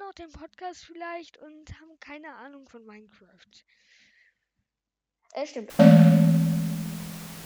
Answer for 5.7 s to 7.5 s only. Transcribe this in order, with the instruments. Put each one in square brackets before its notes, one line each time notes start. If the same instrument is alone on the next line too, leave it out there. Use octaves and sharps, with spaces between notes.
[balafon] E3 G#3 A3 C4 C#5 D5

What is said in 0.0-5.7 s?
auch den Podcast vielleicht und haben keine Ahnung von Minecraft. Äh, stimmt,